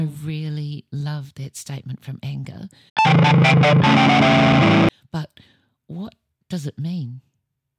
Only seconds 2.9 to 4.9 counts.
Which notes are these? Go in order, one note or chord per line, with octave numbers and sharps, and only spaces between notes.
A5
C#3 E3 G5
F#5 A5
E5 G5
D5 F#5
E2 C#3 A3 C#4 A5
G5
F#5
E5 G5
A2 E3 G3 C#4 E4